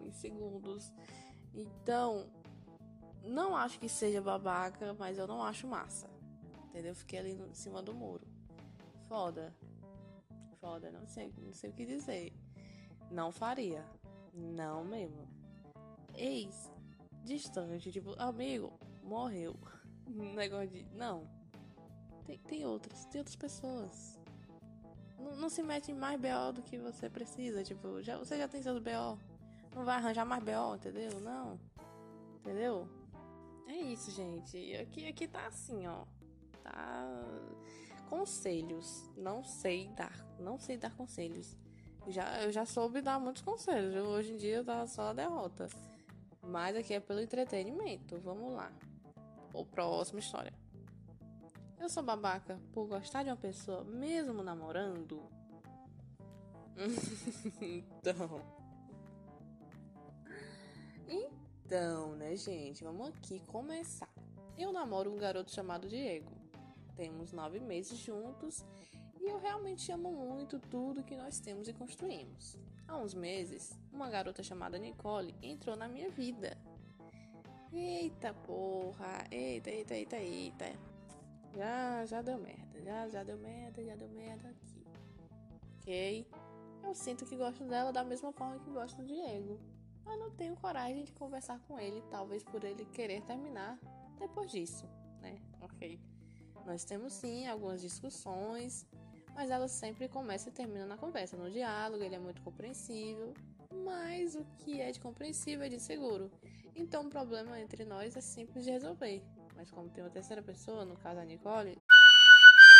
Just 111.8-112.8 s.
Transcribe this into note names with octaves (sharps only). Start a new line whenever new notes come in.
F#6
G6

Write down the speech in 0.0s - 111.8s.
em segundos. Então, não acho que seja babaca, mas eu não acho massa. Entendeu? Fiquei ali em cima do muro. Foda. Foda, não sei, não sei o que dizer. Não faria. Não mesmo. Ex, distante, tipo, amigo, morreu. Negócio de. Não. Tem, tem outras, tem outras pessoas. Não, não, se mete em mais BO do que você precisa. Tipo, já, você já tem seus BO. Não vai arranjar mais BO, entendeu? Não. Entendeu? É isso, gente. Aqui, aqui tá assim, ó. Tá. Conselhos. Não sei dar. Não sei dar conselhos. Já, eu já soube dar muitos conselhos. Hoje em dia tá só a derrota. Mas aqui é pelo entretenimento. Vamos lá. O próxima história. Eu sou babaca por gostar de uma pessoa mesmo namorando? então. Então, né, gente? Vamos aqui começar. Eu namoro um garoto chamado Diego. temos nove meses juntos e eu realmente amo muito tudo que nós temos e construímos. Há uns meses, uma garota chamada Nicole entrou na minha vida. Eita porra, eita, eita, eita, eita. Já, já deu merda, já, já deu merda, já deu merda aqui. Ok? Eu sinto que gosto dela da mesma forma que gosto do Diego. Mas não tenho coragem de conversar com ele, talvez por ele querer terminar depois disso, né? Ok. Nós temos sim algumas discussões, mas ela sempre começa e termina na conversa, no diálogo, ele é muito compreensível, mas o que é de compreensível é de seguro. Então o problema entre nós é simples de resolver. Mas como tem uma terceira pessoa, no caso a Nicole,